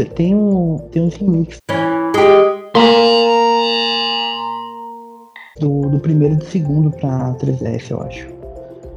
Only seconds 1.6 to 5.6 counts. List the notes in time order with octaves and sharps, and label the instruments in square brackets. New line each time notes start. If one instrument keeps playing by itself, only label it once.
[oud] E3 C#4
G#3 G4
[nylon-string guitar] A#3 [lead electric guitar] A#5 C6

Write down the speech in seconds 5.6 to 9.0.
do, do primeiro e do segundo pra 3DS, eu acho.